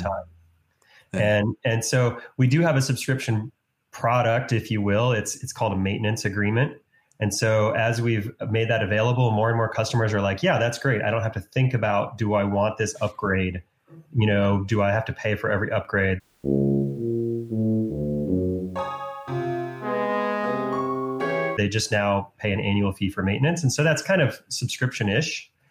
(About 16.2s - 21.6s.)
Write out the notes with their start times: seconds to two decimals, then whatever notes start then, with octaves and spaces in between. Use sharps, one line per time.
16.45 C#2
16.97 A#2
17.51 A2
17.90 D2
18.28 F#2
18.76 C#5 G#5 D#6
19.28 C3 F4
19.83 G#3 B3
20.44 C3 B3
20.72 C#6
21.20 E3 C#4 G4 G#4 C#5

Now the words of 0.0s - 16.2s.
the time. Yeah. And and so we do have a subscription product, if you will. It's it's called a maintenance agreement. And so as we've made that available, more and more customers are like, yeah, that's great. I don't have to think about do I want this upgrade? You know, do I have to pay for every upgrade?